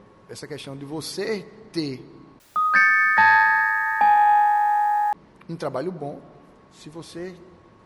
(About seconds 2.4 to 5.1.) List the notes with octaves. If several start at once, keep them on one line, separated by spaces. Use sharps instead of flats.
D#6
G6 A6 C#7
A5 G#6 A#6
G#5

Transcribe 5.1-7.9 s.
um trabalho bom se você